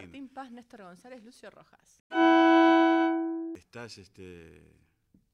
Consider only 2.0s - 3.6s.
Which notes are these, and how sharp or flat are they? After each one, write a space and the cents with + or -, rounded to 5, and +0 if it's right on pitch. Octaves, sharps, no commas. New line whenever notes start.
E4 +0 F#5 +30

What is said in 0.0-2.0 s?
Martín Paz, Néstor González, Lucio Rojas.